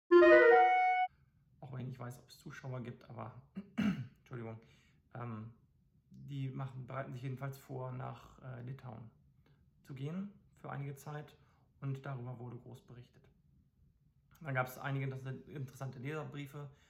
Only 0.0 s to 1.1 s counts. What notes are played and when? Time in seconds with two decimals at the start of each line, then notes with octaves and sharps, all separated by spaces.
0.12 F4
0.21 D#5
0.31 B4
0.41 A#4
0.51 F#5